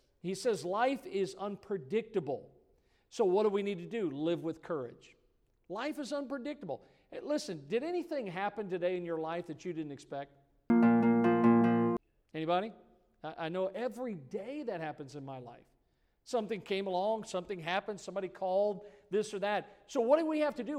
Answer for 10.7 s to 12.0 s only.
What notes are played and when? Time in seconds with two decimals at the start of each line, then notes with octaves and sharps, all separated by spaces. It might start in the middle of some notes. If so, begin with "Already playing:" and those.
Already playing: F3 A#3
10.82 A#2
11.02 A#3
11.24 F3
11.44 A#2
11.64 F3